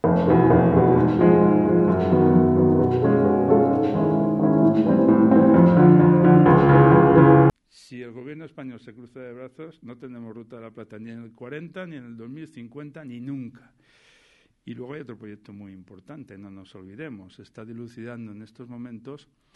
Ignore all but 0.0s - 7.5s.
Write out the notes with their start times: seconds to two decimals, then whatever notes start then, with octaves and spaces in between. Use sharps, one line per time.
0.04 F1
0.28 E2 B2
0.50 F1
0.73 E2 B2
0.96 G#2
1.19 F3 G#3
1.41 G#2
1.65 F3 G#3
1.88 F#2
2.11 D#3 F#3 B3
2.34 F#2
2.57 D#3 F#3 B3
2.79 B2
3.02 G#3 C#4 F4 A4
3.25 B2
3.48 G#3 C#4 F4 A4
3.71 G#2
3.94 D#3 G#3 C#4 E4
4.17 G#2
4.39 D#3 G#3 C#4 E4
4.63 A2
4.86 E3 G3 C4
5.08 A2
5.31 E3 G3 C4
5.54 F2
5.77 D3 F3
6.00 F2
6.23 D3 F3
6.46 C#2
6.69 C#3 E3
6.91 C#2
7.15 C#3 E3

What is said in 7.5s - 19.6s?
Si el gobierno español se cruza de brazos, no tenemos ruta de la plata ni en el 40, ni en el 2050, ni nunca. Y luego hay otro proyecto muy importante, no nos olvidemos, está dilucidando en estos momentos